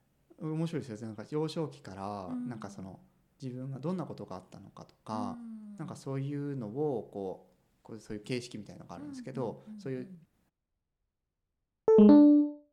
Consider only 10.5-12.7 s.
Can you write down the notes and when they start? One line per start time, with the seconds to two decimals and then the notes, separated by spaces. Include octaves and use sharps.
11.88 A4
11.98 G#3
12.09 D4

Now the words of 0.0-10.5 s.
面白いですよ。なんか幼少期から、なんかその自分がどんなことがあったのかとか、うん、なんかそういうのをこうこうそういう形式みたいのがあるんですけど、そういう